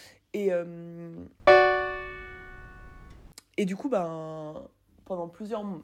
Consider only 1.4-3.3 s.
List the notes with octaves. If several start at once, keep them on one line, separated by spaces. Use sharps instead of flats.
F#4 D5